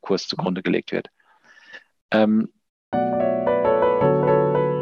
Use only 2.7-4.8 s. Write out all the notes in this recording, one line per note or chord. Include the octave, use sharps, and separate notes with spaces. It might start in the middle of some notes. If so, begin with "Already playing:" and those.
B2 F#3 A3 D5 F#5
D5
C#5 E5
B4 D5
A4 C#5
B4
D3 F#3 B3 A4 C#5
B4
A4 C#5
B4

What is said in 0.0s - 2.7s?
Kurs zugrunde gelegt wird. Ähm,